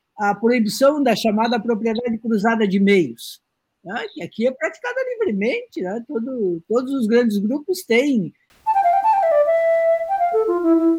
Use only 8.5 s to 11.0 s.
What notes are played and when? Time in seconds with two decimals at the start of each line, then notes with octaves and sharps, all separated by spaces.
8.67 A5
8.74 G5
8.84 F5
8.93 G5
9.04 A5
9.13 G5
9.23 E5
9.32 D5
9.47 E5
10.09 G5
10.19 F5
10.33 A4
10.48 F4
10.63 E4
10.78 E4